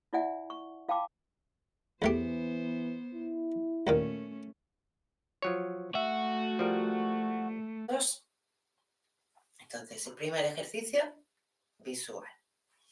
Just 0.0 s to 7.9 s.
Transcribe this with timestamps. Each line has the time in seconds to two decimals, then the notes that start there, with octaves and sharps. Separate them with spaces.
0.13 E4 F4 D5 E5 F#5 G#5
0.50 C#6
0.88 F4 F5 G5 A5 B5 D6
2.02 E2 E3 A3 B3 G4 C5
3.14 E4
3.87 D#2 A#2 D#3 A3 C#4
5.42 F3 F#3 C#5
5.95 A3 F#4 E5
6.59 F3 G3 A#4